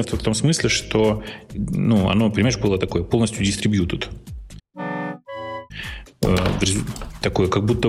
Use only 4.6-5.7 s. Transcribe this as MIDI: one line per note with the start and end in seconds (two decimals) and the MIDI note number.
4.76 5.11 49
4.76 5.11 52
4.76 5.11 54
4.76 5.11 59
4.76 5.11 62
5.28 5.58 40
5.28 5.58 45
5.28 5.58 73
5.28 5.58 83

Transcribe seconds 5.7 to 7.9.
Э, такое, как будто